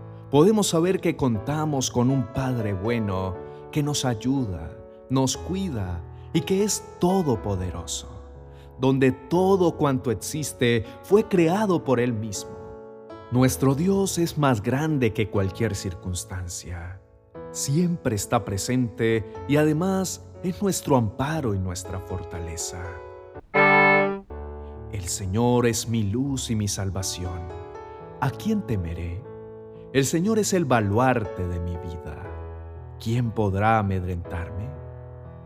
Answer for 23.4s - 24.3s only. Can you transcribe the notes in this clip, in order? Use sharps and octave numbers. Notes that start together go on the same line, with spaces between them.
D3 G3 A4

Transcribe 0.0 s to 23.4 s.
podemos saber que contamos con un Padre bueno que nos ayuda, nos cuida y que es todopoderoso, donde todo cuanto existe fue creado por Él mismo. Nuestro Dios es más grande que cualquier circunstancia. Siempre está presente y además es nuestro amparo y nuestra fortaleza.